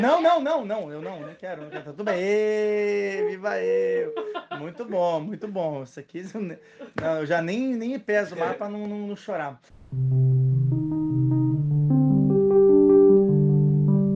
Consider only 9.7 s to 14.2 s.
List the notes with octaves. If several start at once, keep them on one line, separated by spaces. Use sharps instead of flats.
C3
C3
C3
D#3
D#4
D#4
C3
D#4
D3
D3
C4
G3
G4
G4
D4
G4
G3
D3
D3
D3
G3